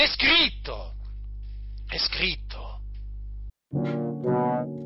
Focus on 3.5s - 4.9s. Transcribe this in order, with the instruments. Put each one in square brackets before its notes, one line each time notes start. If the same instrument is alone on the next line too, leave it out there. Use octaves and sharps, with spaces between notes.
[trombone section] A#2 [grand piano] D3 F#3 A#3 C#4 F#4
[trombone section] B2 [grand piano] D3 F#3 A#3 C#4 F#4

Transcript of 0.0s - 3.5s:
è scritto. È scritto.